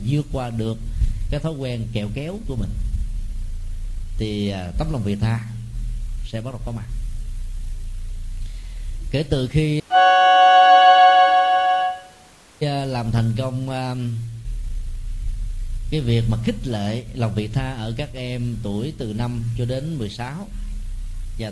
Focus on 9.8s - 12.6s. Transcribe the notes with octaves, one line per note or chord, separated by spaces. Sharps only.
C#5 F#5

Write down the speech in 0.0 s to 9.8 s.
vượt qua được cái thói quen kẹo kéo của mình, thì à, tấm lòng vị tha sẽ bắt đầu có mặt. Kể từ khi